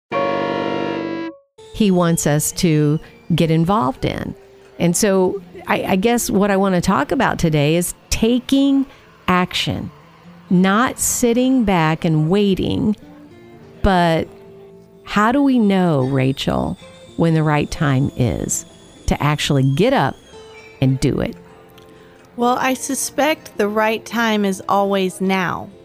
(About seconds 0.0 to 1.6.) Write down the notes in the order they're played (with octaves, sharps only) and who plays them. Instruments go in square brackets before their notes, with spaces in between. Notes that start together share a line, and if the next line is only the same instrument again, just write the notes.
[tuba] G1 [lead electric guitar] E4 F5 [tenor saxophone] A#4 [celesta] C#5 C#6 D7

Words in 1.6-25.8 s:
He wants us to get involved in. And so, I, I guess what I want to talk about today is taking action, not sitting back and waiting, but how do we know, Rachel, when the right time is to actually get up and do it? Well, I suspect the right time is always now.